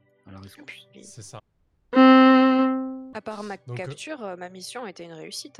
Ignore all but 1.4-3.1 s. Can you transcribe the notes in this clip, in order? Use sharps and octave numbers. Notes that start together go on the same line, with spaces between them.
C4